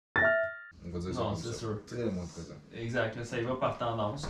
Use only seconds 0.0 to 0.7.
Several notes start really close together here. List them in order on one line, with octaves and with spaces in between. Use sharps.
A6 A#6 E5 F6